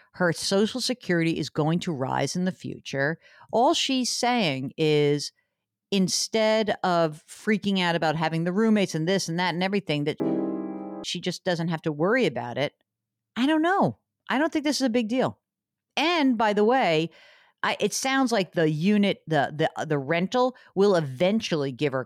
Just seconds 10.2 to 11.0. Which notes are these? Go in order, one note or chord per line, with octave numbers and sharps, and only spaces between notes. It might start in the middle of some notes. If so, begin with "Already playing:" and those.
Already playing: D#3 G3 C4 E4 G#4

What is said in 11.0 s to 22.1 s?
she just doesn't have to worry about it. I don't know. I don't think this is a big deal. And by the way, I, it sounds like the unit, the the the rental will eventually give her a